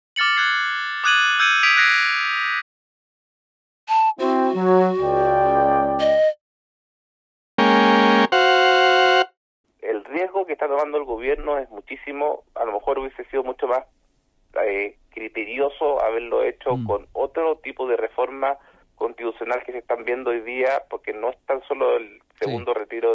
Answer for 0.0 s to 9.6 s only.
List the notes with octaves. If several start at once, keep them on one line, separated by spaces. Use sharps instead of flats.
D6 F6 A6 C#7 F#7
F#6 G#6 C7
D6 D#6 F#6 G#6 D#7 F#7
E6 G6 G#6 C#7 D#7 F#7
D#6 G#6 B6 D7 F7
F#6 G#6 A#6 C7 D7
A5
C4 E4 F#4
F#3
C#2 D5 G5
D#5
G#3 A#3 C#4 G5
F#4 C5 F5 F#5